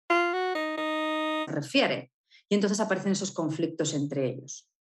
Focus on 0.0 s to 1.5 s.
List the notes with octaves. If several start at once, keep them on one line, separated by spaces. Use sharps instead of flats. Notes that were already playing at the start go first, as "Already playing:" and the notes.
F4
F#4
D#4
D#4